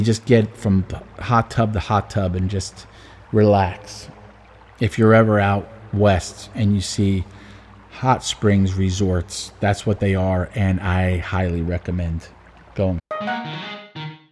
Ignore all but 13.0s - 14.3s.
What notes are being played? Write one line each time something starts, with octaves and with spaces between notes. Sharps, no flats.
D#5
G#3
A#3 F#5
D#3
F#3
G#3
D#3